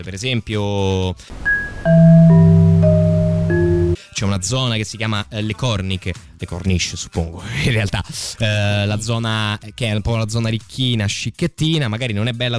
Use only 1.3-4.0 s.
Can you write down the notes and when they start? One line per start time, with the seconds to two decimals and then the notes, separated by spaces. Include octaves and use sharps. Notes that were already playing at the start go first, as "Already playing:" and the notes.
1.46 G#6
1.86 E3
2.30 G2
2.83 D#5
3.50 F2